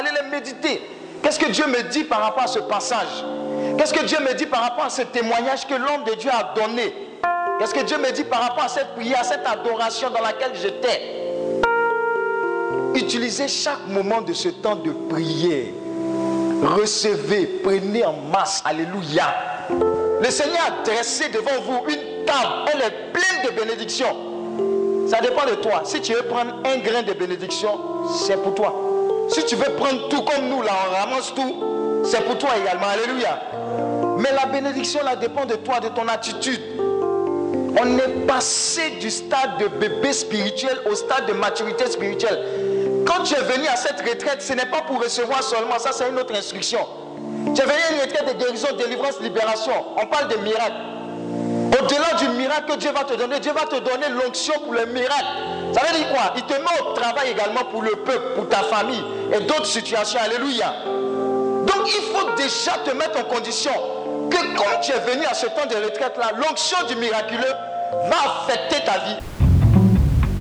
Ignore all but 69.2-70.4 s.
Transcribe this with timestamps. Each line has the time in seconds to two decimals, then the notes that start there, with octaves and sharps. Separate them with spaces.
69.40 F#1 C2 F2
69.60 G1 C2 A2
69.75 A2 F#3 G3
69.95 D1 G#1 C#2
70.24 F#1